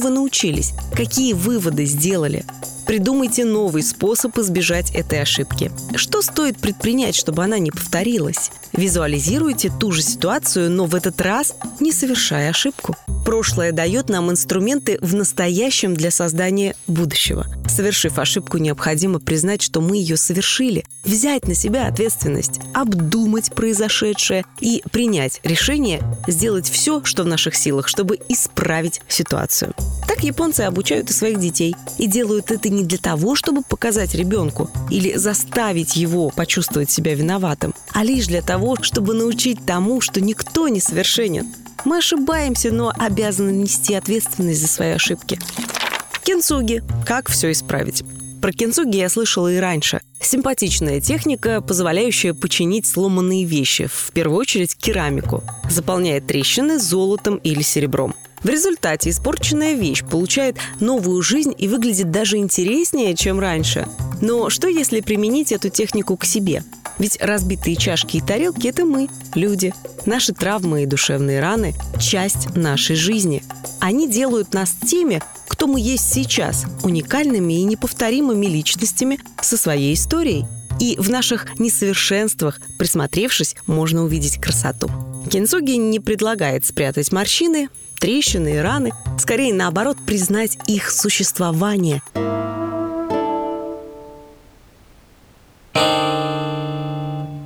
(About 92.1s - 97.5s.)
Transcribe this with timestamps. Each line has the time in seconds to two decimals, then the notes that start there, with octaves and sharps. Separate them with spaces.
92.15 G#2 A#3 E4 E5
93.10 D4 A4
95.75 D3 C4 D4 D#4 A#4 D#5